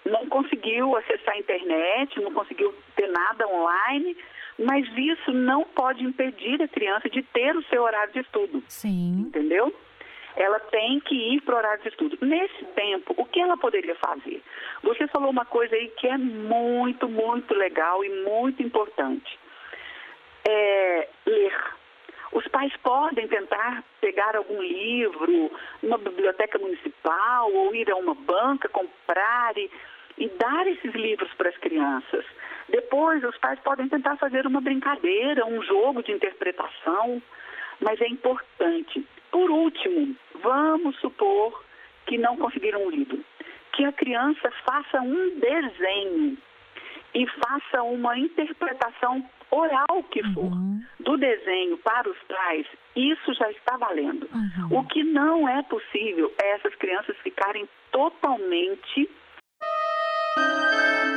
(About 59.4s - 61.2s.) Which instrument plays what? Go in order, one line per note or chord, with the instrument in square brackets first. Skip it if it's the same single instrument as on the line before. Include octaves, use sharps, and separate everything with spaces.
[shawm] D#5 [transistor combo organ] E5
[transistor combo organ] C#4 D#4 E5 [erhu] G6
[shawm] A4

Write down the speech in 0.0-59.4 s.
não conseguiu acessar a internet, não conseguiu ter nada online, mas isso não pode impedir a criança de ter o seu horário de estudo. Sim. Entendeu? Ela tem que ir para o horário de estudo. Nesse tempo, o que ela poderia fazer? Você falou uma coisa aí que é muito, muito legal e muito importante. É ler os pais podem tentar pegar algum livro numa biblioteca municipal ou ir a uma banca, comprar e, e dar esses livros para as crianças. Depois, os pais podem tentar fazer uma brincadeira, um jogo de interpretação, mas é importante. Por último, vamos supor que não conseguiram um livro. Que a criança faça um desenho e faça uma interpretação oral que for uhum. do desenho para os pais, isso já está valendo. Uhum. O que não é possível é essas crianças ficarem totalmente